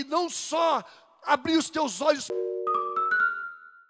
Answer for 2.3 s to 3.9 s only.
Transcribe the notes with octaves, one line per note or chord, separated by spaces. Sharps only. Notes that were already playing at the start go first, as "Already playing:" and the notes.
Already playing: F#4 A#4 D5
D#6
D6
E6
F#6
F6